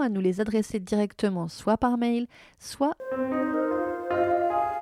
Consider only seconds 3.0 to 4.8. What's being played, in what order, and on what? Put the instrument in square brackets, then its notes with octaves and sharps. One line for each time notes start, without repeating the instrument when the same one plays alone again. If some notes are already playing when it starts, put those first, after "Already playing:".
Already playing: [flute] C5
[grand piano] C4
[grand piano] D#4 [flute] D#5
[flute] C5
A#4
C5
[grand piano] F4
[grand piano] F4 [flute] D#5
[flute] F5
D#5
F5
[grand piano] G#4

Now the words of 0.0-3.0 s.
à nous les adresser directement soit par mail, soit